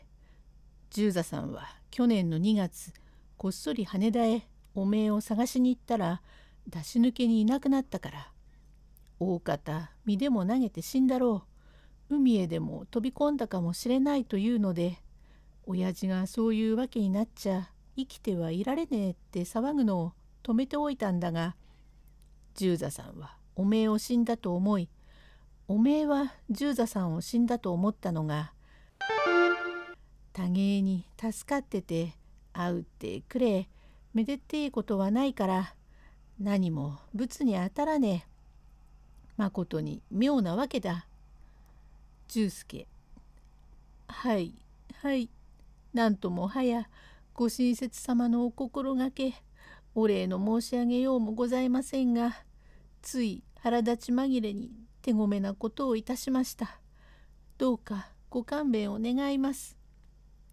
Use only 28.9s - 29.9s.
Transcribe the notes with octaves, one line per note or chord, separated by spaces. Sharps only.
G5
A4
D5
F4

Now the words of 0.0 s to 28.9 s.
え 十座さんは去年の2月 こっそり羽田へおめえを探しに行ったら出し抜けにいなくなったから。大方身でも投げて死んだろう海へでも飛び込んだかもしれないというので親父がそういうわけになっちゃ生きてはいられねえって騒ぐのを止めておいたんだが十座さんはおめえを死んだと思いおめえは十座さんを死んだと思ったのが